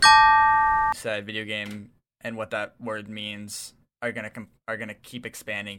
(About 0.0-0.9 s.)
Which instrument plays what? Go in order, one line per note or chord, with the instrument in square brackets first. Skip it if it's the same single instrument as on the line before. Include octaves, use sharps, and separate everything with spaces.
[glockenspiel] A5 D6 G6 A#6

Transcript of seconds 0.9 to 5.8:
said, video game and what that word means are gonna com- are gonna keep expanding,